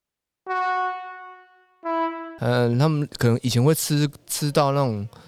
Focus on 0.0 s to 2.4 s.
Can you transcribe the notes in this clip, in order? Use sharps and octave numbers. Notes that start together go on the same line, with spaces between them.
F#4
E4